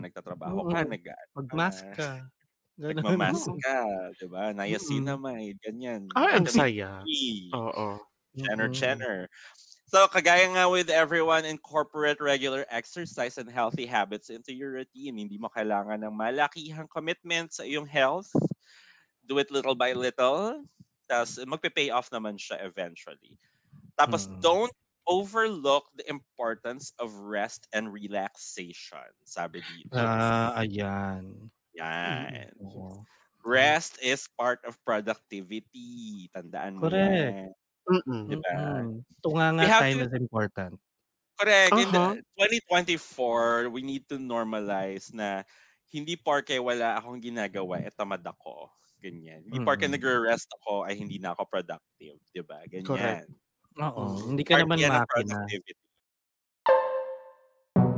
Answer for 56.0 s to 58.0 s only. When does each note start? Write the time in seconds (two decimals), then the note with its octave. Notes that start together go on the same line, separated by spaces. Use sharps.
56.66 C5 A5
57.76 B2 F#3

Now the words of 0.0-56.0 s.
nagtatrabaho ka, nag Mag-mask ka. Ganun. nagmamask ka, di ba? Niacinamide, ganyan. Ay, ang saya. Oo. Chenner, chenner. So, kagaya nga with everyone, incorporate regular exercise and healthy habits into your routine. Hindi mo kailangan ng malakihang commitment sa iyong health. Do it little by little. Tapos, magpe-pay off naman siya eventually. Tapos, Mm. don't overlook the importance of rest and relaxation. Sabi dito. Ah, ayan. Yan. Oo. Rest is part of productivity. Tandaan mo Correct. yan. Mm-mm. Diba? Mm. Tunga nga We have time to- is important. Correct. In Uh-huh. the 2024, we need to normalize na hindi porke wala akong ginagawa, eh tamad ako. Ganyan. Hindi porke Mm. nagre-rest ako, ay hindi na ako productive. Diba? Ganyan. Correct. Oo. Hindi ka Part naman makina. productivity.